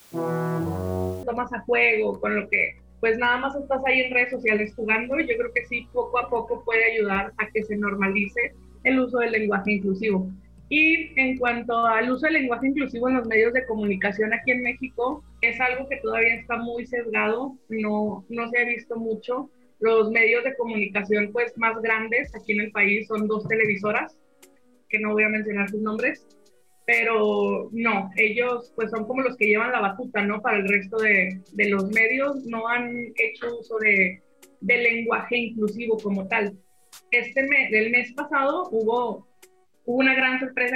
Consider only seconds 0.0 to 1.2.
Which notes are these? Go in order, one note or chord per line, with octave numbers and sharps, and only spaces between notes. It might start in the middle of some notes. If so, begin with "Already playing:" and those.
B2 E3
F#2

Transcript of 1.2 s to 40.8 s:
tomas a juego, con lo que pues nada más estás ahí en redes sociales jugando y yo creo que sí, poco a poco puede ayudar a que se normalice el uso del lenguaje inclusivo. Y en cuanto al uso del lenguaje inclusivo en los medios de comunicación aquí en México, es algo que todavía está muy sesgado, no, no se ha visto mucho. Los medios de comunicación pues más grandes aquí en el país son dos televisoras, que no voy a mencionar sus nombres, pero no, ellos pues son como los que llevan la batuta, ¿no? Para el resto de, de los medios no han hecho uso de, de lenguaje inclusivo como tal. Este mes, el mes pasado hubo hubo una gran sorpresa